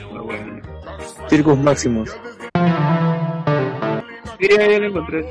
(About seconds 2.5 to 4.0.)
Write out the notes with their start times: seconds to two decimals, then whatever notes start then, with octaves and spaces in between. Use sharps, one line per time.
2.55 F3
2.67 E3
2.77 D3
2.89 E3
3.47 D3
3.59 C3
3.82 A2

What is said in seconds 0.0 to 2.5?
Ah, bueno. Circus Máximos.